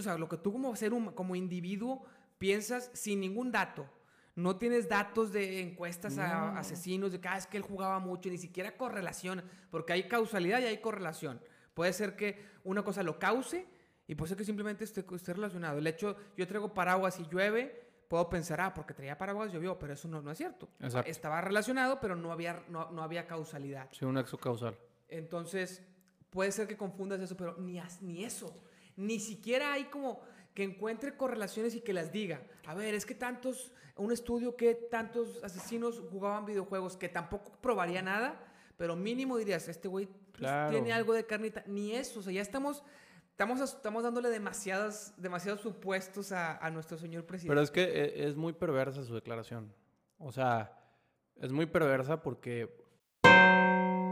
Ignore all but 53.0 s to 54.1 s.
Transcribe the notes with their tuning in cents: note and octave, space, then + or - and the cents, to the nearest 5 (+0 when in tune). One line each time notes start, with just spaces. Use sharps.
F#3 +5 C5 +0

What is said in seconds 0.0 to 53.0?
O sea, lo que tú como ser humano, como individuo, piensas sin ningún dato. No tienes datos de encuestas a asesinos, de que "Ah, es que él jugaba mucho, ni siquiera correlación, porque hay causalidad y hay correlación. Puede ser que una cosa lo cause y puede ser que simplemente esté, esté relacionado. El hecho, yo traigo paraguas y llueve, puedo pensar, ah, porque traía paraguas llovió, pero eso no, no es cierto. Exacto. Estaba relacionado, pero no había, no, no había causalidad. Sí, un exo causal. Entonces, puede ser que confundas eso, pero ni, ni eso. Ni siquiera hay como que encuentre correlaciones y que las diga. A ver, es que tantos, un estudio que tantos asesinos jugaban videojuegos que tampoco probaría nada, pero mínimo dirías, este güey pues, Claro. tiene algo de carnita. Ni eso, o sea, ya estamos, estamos, estamos dándole demasiadas, demasiados supuestos a, a nuestro señor presidente. Pero es que eh, es muy perversa su declaración. O sea, es muy perversa porque